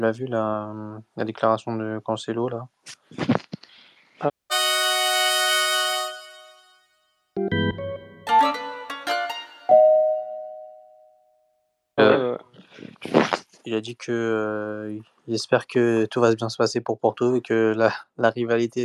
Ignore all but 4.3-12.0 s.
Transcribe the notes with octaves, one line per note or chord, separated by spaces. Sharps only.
F#4 D#5 F#5
G3 F4 G4
G2 E3 G#3 B3 B5 G6
C#5
A#3 A5
C#4 D5 E6
B4
C#4
F4 D5 E6 F#6
A#5
D#5 F#5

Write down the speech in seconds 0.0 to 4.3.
l'as vu, la, la déclaration de Cancelo, là. ah,